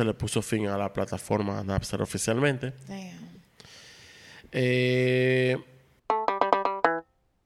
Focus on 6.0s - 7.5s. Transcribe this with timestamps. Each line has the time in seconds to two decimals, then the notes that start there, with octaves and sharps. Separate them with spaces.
6.10 A3
6.28 G3
6.41 G3
6.53 G3
6.65 G3
6.84 E3